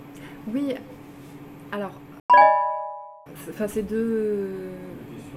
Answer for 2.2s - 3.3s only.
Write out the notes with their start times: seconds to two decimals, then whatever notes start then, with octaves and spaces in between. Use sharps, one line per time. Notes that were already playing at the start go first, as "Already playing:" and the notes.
2.30 B5
2.34 D5
2.37 G#5
2.41 D#5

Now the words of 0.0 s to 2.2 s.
Oui, alors